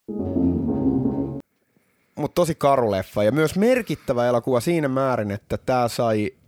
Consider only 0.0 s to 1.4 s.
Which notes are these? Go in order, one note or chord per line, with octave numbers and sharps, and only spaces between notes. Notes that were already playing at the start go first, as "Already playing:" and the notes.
G#3
F#2 F#3
F2 F3
D#2 D#3
C#2 C#3
C2 C3
A#2
C#2 C#3
C#3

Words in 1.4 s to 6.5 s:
mutta tosi karu leffa ja myös merkittävä elokuva siinä määrin, että tämä sai